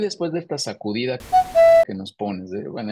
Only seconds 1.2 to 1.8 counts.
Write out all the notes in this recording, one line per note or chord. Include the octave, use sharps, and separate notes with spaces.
F#5
E5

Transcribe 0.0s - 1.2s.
después de esta sacudida